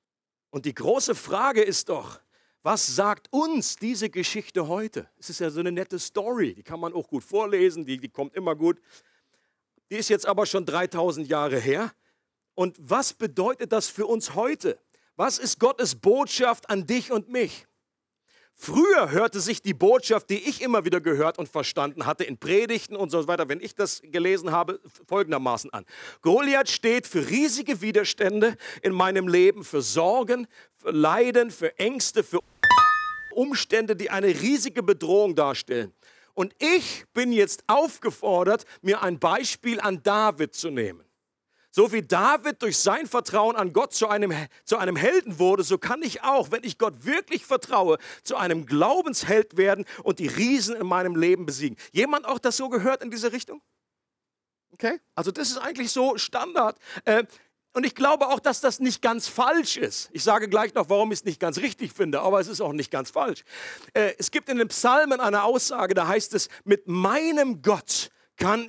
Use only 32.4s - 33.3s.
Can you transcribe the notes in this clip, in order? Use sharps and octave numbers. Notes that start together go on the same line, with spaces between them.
A6
B5
D#6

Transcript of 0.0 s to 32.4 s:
Und die große Frage ist doch, was sagt uns diese Geschichte heute? Es ist ja so eine nette Story, die kann man auch gut vorlesen, die, die kommt immer gut. Die ist jetzt aber schon 3000 Jahre her. Und was bedeutet das für uns heute? Was ist Gottes Botschaft an dich und mich? Früher hörte sich die Botschaft, die ich immer wieder gehört und verstanden hatte, in Predigten und so weiter, wenn ich das gelesen habe, folgendermaßen an. Goliath steht für riesige Widerstände in meinem Leben, für Sorgen, für Leiden, für Ängste, für